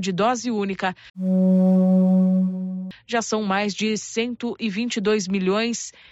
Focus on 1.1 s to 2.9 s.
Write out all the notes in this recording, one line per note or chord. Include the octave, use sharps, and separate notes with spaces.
F#3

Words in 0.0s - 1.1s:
de dose única,